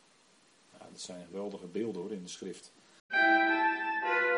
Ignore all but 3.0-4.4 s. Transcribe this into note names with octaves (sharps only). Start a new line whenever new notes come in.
E4 G5
A5
F4 B4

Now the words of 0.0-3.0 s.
Ja, dat zijn geweldige beelden hoor in de schrift.